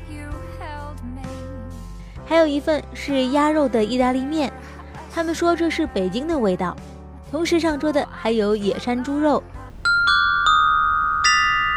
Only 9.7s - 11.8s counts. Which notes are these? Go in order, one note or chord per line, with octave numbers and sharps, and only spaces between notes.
F6
D6 F#6 G6
D#6
D#6 A6 B6 F7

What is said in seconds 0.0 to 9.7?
还有一份是鸭肉的意大利面。他们说这是北京的味道，同时上桌的还有野山猪肉，